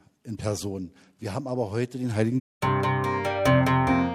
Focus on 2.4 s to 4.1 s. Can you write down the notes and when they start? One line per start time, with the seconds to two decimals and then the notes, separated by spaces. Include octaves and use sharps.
2.62 G2 C3
2.83 C3
3.04 A#3
3.25 G3
3.45 F2 C3
3.66 C3
3.87 F2 A#3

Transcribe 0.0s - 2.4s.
in Person. Wir haben aber heute den Heiligen